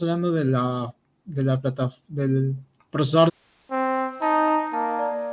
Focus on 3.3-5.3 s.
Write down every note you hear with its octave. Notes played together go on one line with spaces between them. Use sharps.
C4
D#4 A5
A#5
A#3 A5
D5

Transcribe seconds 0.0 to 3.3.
hablando de la, de la del procesador